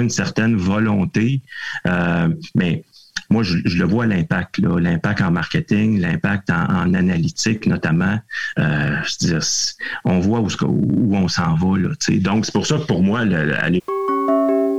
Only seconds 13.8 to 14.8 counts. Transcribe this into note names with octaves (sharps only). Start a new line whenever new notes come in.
G4 C#6
C#4 C#6
C#4 E5
G4